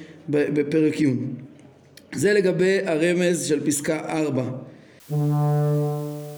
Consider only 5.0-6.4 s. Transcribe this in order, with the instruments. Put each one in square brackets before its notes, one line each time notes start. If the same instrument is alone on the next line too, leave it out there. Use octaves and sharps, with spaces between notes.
[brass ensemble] D3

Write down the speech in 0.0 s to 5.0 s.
ב, בפרק י'. זה לגבי הרמז של פסקה 4.